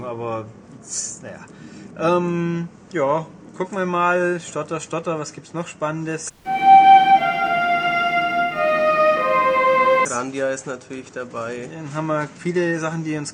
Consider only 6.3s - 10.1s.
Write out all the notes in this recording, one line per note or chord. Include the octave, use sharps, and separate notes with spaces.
G5
F5
F5
D#5
C5